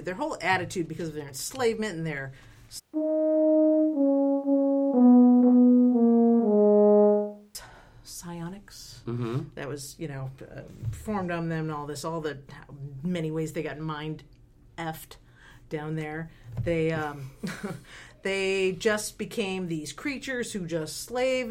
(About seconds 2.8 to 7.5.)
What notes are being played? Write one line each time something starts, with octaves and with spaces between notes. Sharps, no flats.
D#4
C#4
C#4
B3
B3
A#3
G#3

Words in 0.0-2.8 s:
their whole attitude because of their enslavement and their